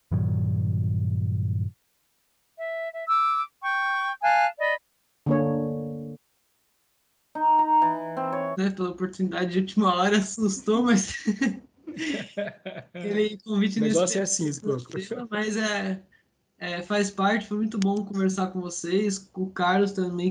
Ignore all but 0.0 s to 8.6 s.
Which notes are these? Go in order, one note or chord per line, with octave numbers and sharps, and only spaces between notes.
G2 A#2 D#3 F#3
E5
E5
D6 E6
G5 C#6
F5 G#5 A5 F#6
D5 D#5 B5
D3 A#3 C#5
D#4
A#5
E3
C4
C#5